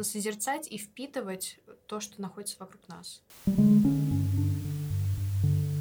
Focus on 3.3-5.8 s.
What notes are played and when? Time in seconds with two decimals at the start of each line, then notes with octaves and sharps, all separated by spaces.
3.47 G3
3.58 D3 G#3
3.84 D3 C#4
4.11 G2 C#4
4.37 D3 D4
4.65 D3
4.90 G2
5.17 G2
5.43 D3